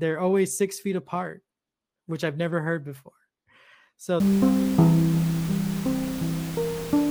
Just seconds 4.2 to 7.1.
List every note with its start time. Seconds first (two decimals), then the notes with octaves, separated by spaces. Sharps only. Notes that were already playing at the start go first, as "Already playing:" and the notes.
Already playing: G3
4.42 C4
4.78 E3
5.13 E3
5.49 G3
5.86 C4
6.21 E3
6.57 A#4
6.93 D4